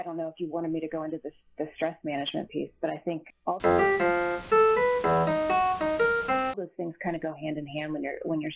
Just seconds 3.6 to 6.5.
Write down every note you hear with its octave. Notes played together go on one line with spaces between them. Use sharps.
F2
G4
F3
A4
B4
E2
D#4
F#4
D#4
A#4
C4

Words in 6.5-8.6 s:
those things kind of go hand in hand when you're when you're